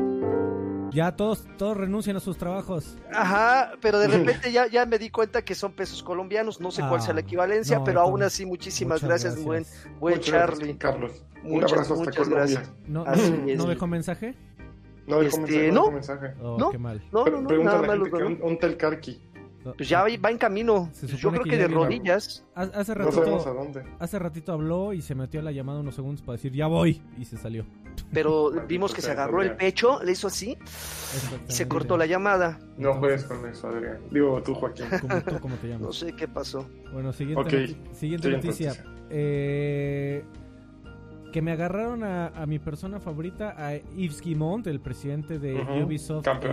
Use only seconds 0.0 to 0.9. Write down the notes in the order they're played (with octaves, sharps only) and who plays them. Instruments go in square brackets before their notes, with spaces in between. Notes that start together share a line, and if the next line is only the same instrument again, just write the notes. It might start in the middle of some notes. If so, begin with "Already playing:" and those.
Already playing: [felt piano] G3 C4 G4
G2 A4
A#4